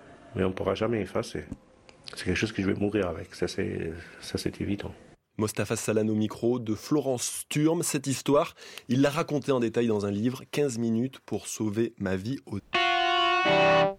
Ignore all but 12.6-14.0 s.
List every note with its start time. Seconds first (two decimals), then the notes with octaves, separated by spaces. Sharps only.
12.75 F4 F#4
13.46 E3 G3 D4 E4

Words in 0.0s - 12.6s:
mais on ne pourra jamais effacer. C'est quelque chose que je vais mourir avec, ça c'est évident. Mostafa Salan au micro de Florence Sturm. Cette histoire, il l'a racontée en détail dans un livre, 15 minutes pour sauver ma vie aux